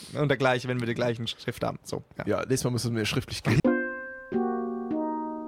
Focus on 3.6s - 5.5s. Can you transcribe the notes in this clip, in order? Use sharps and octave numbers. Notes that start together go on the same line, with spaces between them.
B3 D4 F4 C5
A#3 F#4 G4
D#4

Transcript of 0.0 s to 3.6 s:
und der gleiche, wenn wir den gleichen Stift haben. So. Ja. Ja, nächstes Mal müssen wir mir schriftlich geben.